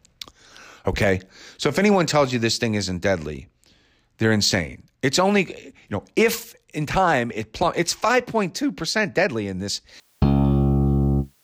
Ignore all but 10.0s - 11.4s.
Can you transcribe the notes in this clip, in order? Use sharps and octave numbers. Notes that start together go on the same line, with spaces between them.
C#2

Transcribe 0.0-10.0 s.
Okay, so if anyone tells you this thing isn't deadly, they're insane. It's only, you know, if in time it plum, it's 5.2% deadly in this,